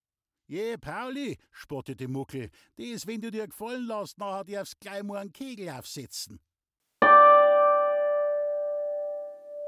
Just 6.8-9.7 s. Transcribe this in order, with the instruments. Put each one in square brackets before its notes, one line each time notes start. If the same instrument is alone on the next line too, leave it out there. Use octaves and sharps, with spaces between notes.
[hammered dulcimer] D5 G5